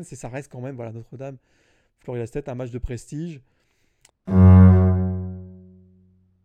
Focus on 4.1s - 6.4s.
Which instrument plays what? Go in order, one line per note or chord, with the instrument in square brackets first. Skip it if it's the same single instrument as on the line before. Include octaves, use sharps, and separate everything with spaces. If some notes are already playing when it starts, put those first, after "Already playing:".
[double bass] F#2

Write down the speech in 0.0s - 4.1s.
C'est ça reste quand même voilà Notre-Dame, Florida State, un match de prestige.